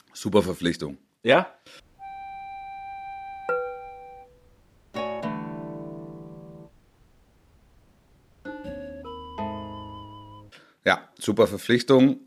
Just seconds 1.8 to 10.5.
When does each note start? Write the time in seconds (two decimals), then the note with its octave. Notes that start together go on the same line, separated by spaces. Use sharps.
1.99 G5
3.49 B4
4.94 A2 F#4 C#5 D5 G#5
5.22 D3 E3 G3 A3
8.45 D4 D#4 C5
8.64 D#2 C4 C#5
9.05 A#4 B5
9.38 G#2 A4 E5 A5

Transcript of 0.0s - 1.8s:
Super Verpflichtung. Ja?